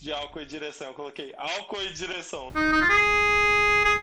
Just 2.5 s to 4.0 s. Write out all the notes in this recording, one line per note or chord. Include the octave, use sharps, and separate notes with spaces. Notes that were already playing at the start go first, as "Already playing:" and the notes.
D#4
D#4
F4
G#4
G#4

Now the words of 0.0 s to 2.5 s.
de álcool e direção. Eu coloquei álcool e direção